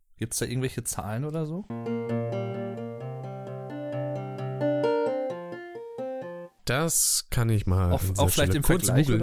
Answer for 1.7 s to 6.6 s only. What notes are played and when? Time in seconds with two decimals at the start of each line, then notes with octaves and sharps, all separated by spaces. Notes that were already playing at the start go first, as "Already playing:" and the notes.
Already playing: A#2
1.86 A#3
2.09 A#2
2.32 G3
2.54 A#2
2.77 A#3
3.00 C3
3.23 G3
3.47 C3
3.70 D4
3.92 C3
4.15 G3
4.38 C3
4.61 D4
4.84 A#4
5.06 C4
5.30 F3
5.52 F4
5.75 A#4
5.98 C4
6.22 F3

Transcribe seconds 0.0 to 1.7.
Gibt's da irgendwelche Zahlen oder so?